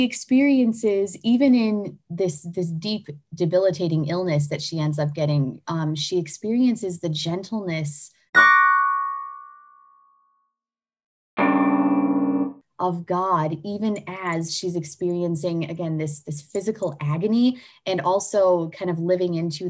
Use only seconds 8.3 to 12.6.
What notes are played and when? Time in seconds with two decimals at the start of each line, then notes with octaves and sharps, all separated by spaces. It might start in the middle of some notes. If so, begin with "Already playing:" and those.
8.35 C#6 D6 F#6 A#6
11.38 G2 C#3 D4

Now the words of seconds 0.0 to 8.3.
experiences even in this this deep debilitating illness that she ends up getting um, she experiences the gentleness